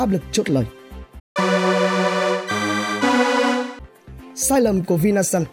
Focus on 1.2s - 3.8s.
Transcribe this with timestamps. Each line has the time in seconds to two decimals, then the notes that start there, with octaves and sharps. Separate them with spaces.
1.36 F#3 B4 D5
2.47 G#2 D6 G6 B6
3.01 B3 C#4 B4 B5